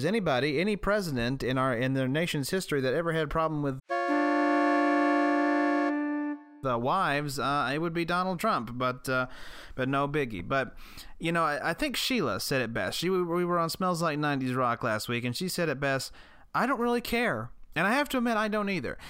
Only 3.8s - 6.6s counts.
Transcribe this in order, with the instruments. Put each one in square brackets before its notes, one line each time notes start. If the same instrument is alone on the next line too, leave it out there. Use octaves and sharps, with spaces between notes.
[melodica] F4 C#5
[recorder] D4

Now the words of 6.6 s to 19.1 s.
uh, wives, uh, it would be Donald Trump. But uh, but no biggie. But you know, I, I think Sheila said it best. She we were on Smells Like '90s Rock last week, and she said it best. I don't really care. And I have to admit, I don't either.